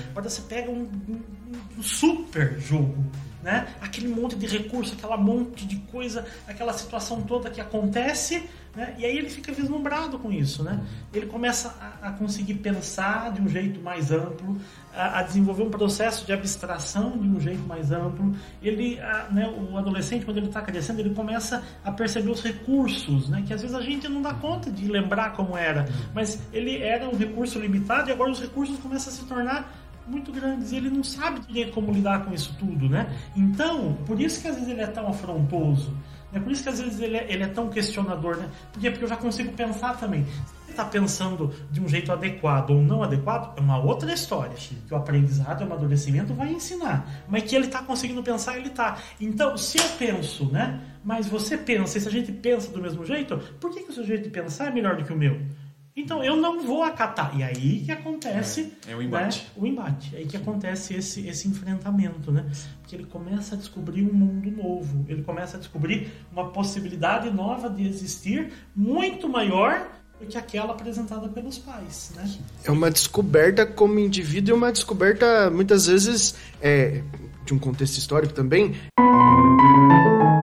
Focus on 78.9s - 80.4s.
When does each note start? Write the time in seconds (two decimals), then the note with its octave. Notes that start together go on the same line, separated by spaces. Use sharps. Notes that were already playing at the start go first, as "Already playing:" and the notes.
78.98 B3 B5
79.13 B2 C6
79.20 B5
79.27 F2 C6
79.44 C3
79.59 C#3 B5
79.74 C#3 B5
79.90 E3 A5
80.05 A3
80.20 D#3 G#5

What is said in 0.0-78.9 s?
Agora você pega um, um, um super jogo né? Aquele monte de recurso, aquela monte de coisa, aquela situação toda que acontece, né? E aí ele fica vislumbrado com isso, né? Ele começa a, a conseguir pensar de um jeito mais amplo, a, desenvolver um processo de abstração de um jeito mais amplo. Ele, a, né, o adolescente quando ele está crescendo, ele começa a perceber os recursos, né? Que às vezes a gente não dá conta de lembrar como era, mas ele era um recurso limitado e agora os recursos começam a se tornar muito grandes e ele não sabe direito como lidar com isso tudo, né? Então, por isso que às vezes ele é tão afrontoso, é por isso que às vezes ele é, ele é tão questionador, né? Porque, porque eu já consigo pensar também. Está pensando de um jeito adequado ou não adequado, é uma outra história. Que o aprendizado e o amadurecimento vai ensinar. Mas que ele está conseguindo pensar, ele está. Então, se eu penso, né? Mas você pensa, e se a gente pensa do mesmo jeito, por que, que o seu jeito de pensar é melhor do que o meu? Então eu não vou acatar. E aí que acontece. É, é o embate. Né, o embate. É aí que acontece esse, esse enfrentamento, né? Que ele começa a descobrir um mundo novo. Ele começa a descobrir uma possibilidade nova de existir muito maior do que aquela apresentada pelos pais, né? É uma descoberta como indivíduo e uma descoberta muitas vezes é, de um contexto histórico também.